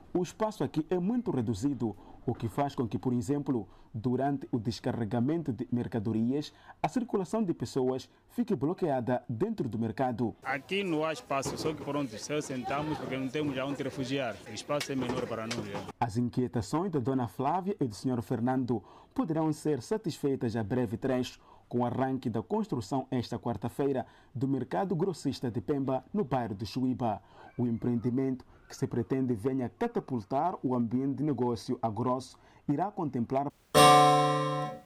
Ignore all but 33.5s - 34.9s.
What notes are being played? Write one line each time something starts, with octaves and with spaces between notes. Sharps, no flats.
D3 C4 C#5 D6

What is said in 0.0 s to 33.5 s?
o espaço aqui é muito reduzido, o que faz com que, por exemplo, durante o descarregamento de mercadorias, a circulação de pessoas fique bloqueada dentro do mercado. Aqui não há espaço, só que pronto, se sentamos porque não temos onde refugiar. O espaço é menor para nós. As inquietações da dona Flávia e do senhor Fernando poderão ser satisfeitas a breve trecho com o arranque da construção esta quarta-feira do mercado grossista de Pemba, no bairro de Chuíba. O empreendimento que se pretende venha catapultar o ambiente de negócio a grosso irá contemplar,